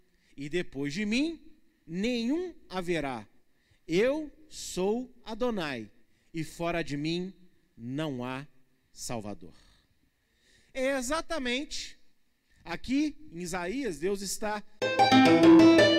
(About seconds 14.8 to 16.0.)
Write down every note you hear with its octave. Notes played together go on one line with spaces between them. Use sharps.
C5
G5
C4
E3
F3
E4
D5